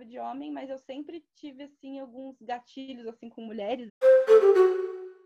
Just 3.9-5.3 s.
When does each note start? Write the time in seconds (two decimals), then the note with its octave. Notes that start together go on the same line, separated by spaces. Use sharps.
4.02 C5
4.28 A4
4.41 G4
4.55 F#4